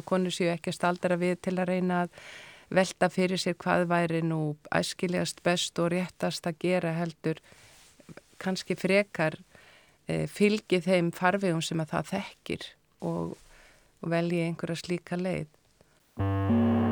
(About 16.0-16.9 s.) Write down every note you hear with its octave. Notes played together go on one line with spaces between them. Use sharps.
G2
A#3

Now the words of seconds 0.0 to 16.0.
og konu séu ekki að staldra við til að reyna að velta fyrir sér hvað væri nú æskilegast best og réttast að gera heldur kannski frekar fylgi þeim farvegum sem að það þekkir og, og velji einhverja slíka leið.